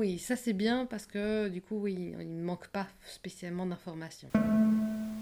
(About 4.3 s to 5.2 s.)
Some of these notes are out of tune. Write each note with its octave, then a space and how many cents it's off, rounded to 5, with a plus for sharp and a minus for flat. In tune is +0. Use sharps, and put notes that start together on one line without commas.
A3 -20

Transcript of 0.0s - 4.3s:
Oui, ça c'est bien parce que du coup, oui, il ne manque pas spécialement d'informations.